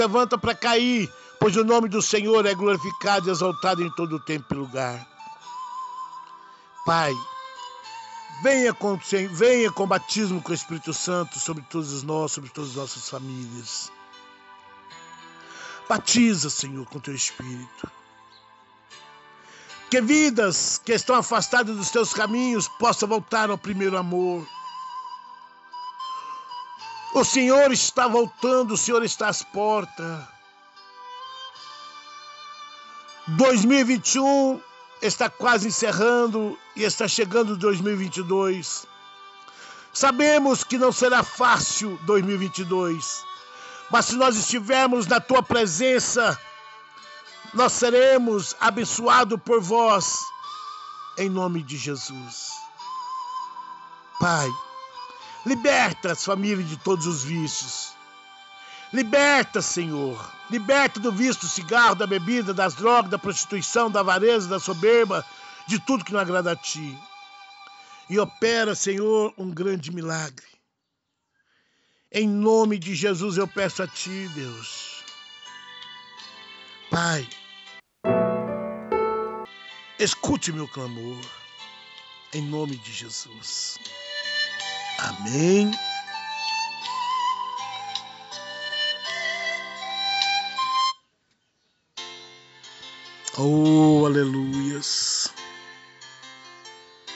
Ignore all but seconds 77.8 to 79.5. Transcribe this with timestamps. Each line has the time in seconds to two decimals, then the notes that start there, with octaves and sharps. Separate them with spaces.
78.04 B2 F#3 A3 E5
78.48 D5
78.92 A4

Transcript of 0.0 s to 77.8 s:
levanta para cair, pois o nome do Senhor é glorificado e exaltado em todo o tempo e lugar. Pai, venha com, venha com batismo com o Espírito Santo sobre todos nós, sobre todas as nossas famílias. Batiza, Senhor, com teu Espírito que vidas que estão afastadas dos teus caminhos possam voltar ao primeiro amor. O Senhor está voltando, o Senhor está às portas. 2021 está quase encerrando e está chegando 2022. Sabemos que não será fácil 2022, mas se nós estivermos na tua presença, nós seremos abençoados por vós, em nome de Jesus. Pai, liberta as famílias de todos os vícios. Liberta, Senhor. Liberta do vício do cigarro, da bebida, das drogas, da prostituição, da avareza, da soberba, de tudo que não agrada a Ti. E opera, Senhor, um grande milagre. Em nome de Jesus eu peço a Ti, Deus. Pai,